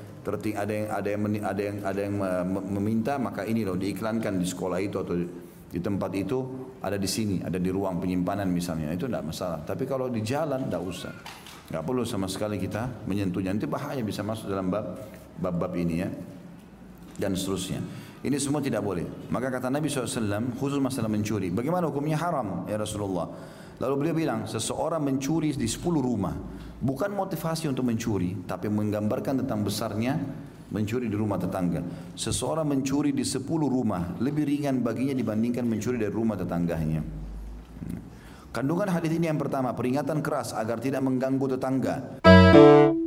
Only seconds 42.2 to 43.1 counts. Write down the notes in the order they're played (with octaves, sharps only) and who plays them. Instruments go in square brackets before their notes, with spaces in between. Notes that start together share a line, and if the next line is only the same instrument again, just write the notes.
[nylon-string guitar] F#2 [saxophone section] E4
[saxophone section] D3 [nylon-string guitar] E4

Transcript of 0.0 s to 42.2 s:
terting, ada yang ada yang ada yang ada yang meminta maka ini loh diiklankan di sekolah itu atau di tempat itu ada di sini, ada di ruang penyimpanan misalnya. Itu tidak masalah. Tapi kalau di jalan tidak usah. Nggak perlu sama sekali kita menyentuhnya. Nanti bahaya bisa masuk dalam bab bab-bab ini ya dan seterusnya. Ini semua tidak boleh. Maka kata Nabi SAW khusus masalah mencuri. Bagaimana hukumnya haram ya Rasulullah? Lalu beliau bilang seseorang mencuri di 10 rumah. Bukan motivasi untuk mencuri. Tapi menggambarkan tentang besarnya mencuri di rumah tetangga. Seseorang mencuri di 10 rumah. Lebih ringan baginya dibandingkan mencuri dari rumah tetangganya. Kandungan hadis ini yang pertama peringatan keras agar tidak mengganggu tetangga